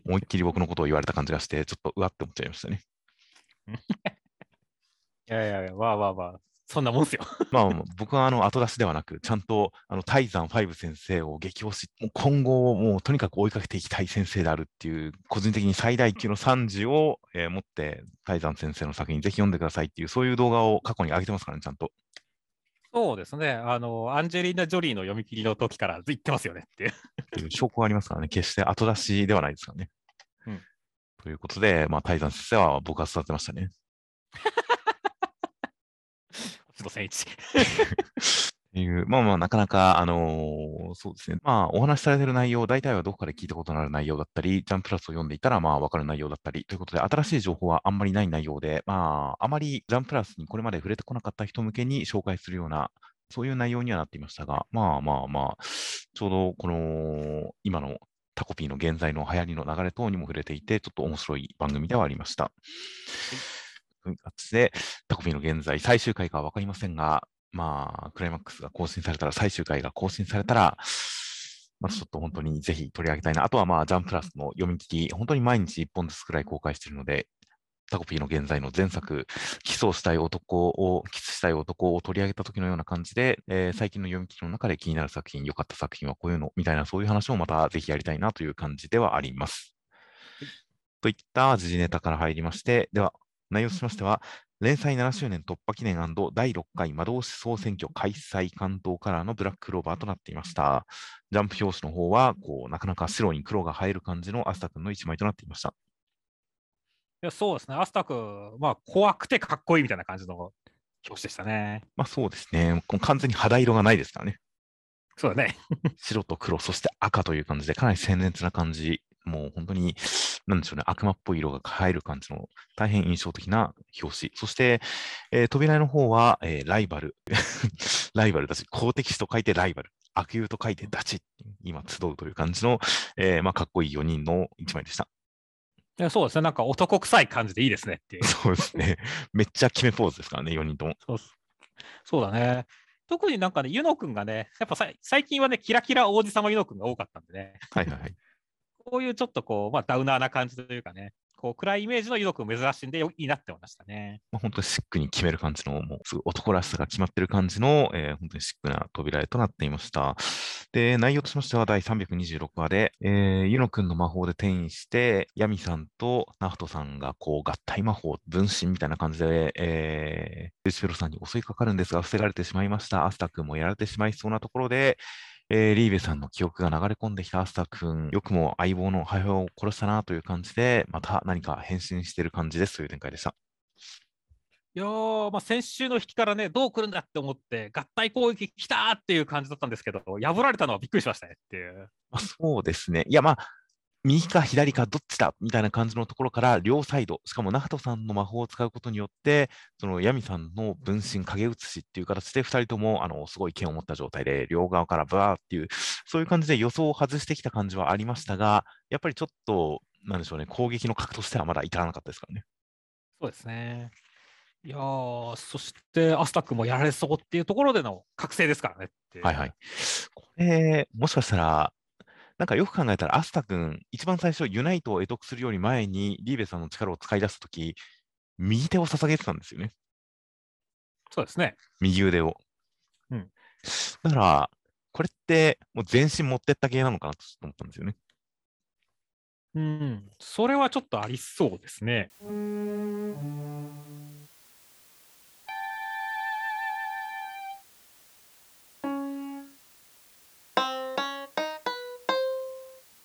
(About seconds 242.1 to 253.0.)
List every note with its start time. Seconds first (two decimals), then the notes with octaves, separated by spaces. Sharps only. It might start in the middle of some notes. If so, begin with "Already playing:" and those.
242.25 G#3
243.18 D3
245.49 G5 A5
248.84 C#4
250.57 C4
250.98 C#4
251.37 D#4
251.66 B4
252.09 C5